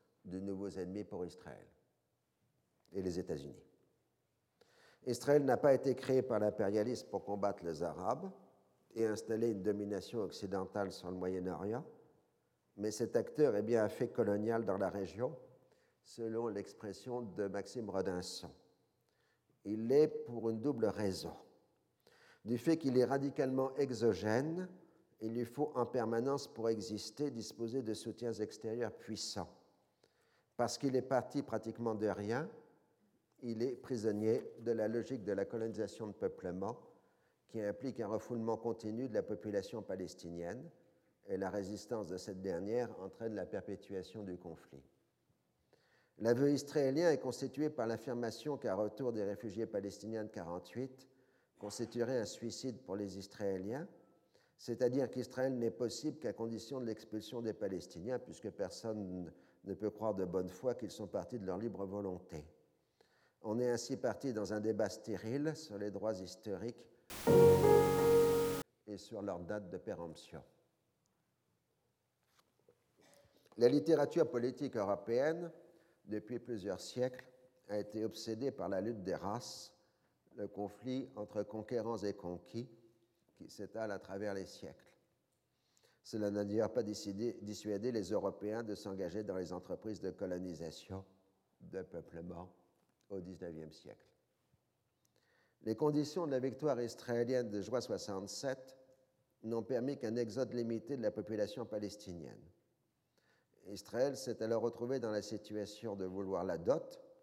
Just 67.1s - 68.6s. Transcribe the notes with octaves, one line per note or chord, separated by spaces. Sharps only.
F#2 C#3 F#3 A#4
A#4
G#4
A#4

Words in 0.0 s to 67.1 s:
de nouveaux ennemis pour Israël et les États-Unis. Israël n'a pas été créé par l'impérialisme pour combattre les Arabes et installer une domination occidentale sur le Moyen-Orient, mais cet acteur est bien un fait colonial dans la région selon l'expression de Maxime Rodinson. Il l'est pour une double raison. Du fait qu'il est radicalement exogène, il lui faut en permanence pour exister disposer de soutiens extérieurs puissants. Parce qu'il est parti pratiquement de rien, il est prisonnier de la logique de la colonisation de peuplement qui implique un refoulement continu de la population palestinienne et la résistance de cette dernière entraîne la perpétuation du conflit. L'aveu israélien est constitué par l'affirmation qu'un retour des réfugiés palestiniens de 1948 constituerait un suicide pour les Israéliens, c'est-à-dire qu'Israël n'est possible qu'à condition de l'expulsion des Palestiniens, puisque personne ne peut croire de bonne foi qu'ils sont partis de leur libre volonté. On est ainsi parti dans un débat stérile sur les droits historiques